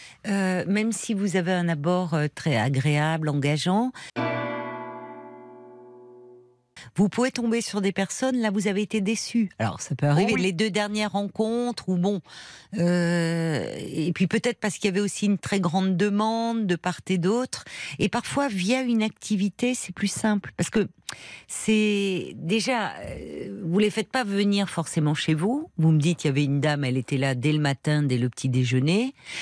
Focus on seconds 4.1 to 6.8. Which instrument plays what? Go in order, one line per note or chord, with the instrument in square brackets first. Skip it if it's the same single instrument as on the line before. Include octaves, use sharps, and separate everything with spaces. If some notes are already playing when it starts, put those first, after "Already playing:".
[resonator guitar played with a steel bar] B2 A#3 D4 E4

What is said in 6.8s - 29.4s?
vous pouvez tomber sur des personnes, là vous avez été déçu. Alors ça peut arriver, Oui. les deux dernières rencontres, ou bon, euh, et puis peut-être parce qu'il y avait aussi une très grande demande de part et d'autre, et parfois via une activité c'est plus simple, parce que c'est déjà, euh, vous les faites pas venir forcément chez vous, vous me dites il y avait une dame, elle était là dès le matin, dès le petit déjeuner,